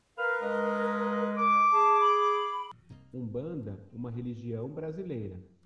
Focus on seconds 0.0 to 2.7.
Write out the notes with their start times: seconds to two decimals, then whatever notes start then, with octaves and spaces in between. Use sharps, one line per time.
0.18 A#4 B4 F5 F6
0.41 G2 G#3 B4 D#5
1.37 D6
1.72 G#4 A5
2.01 B5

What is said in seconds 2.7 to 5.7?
Umbanda, uma religião brasileira,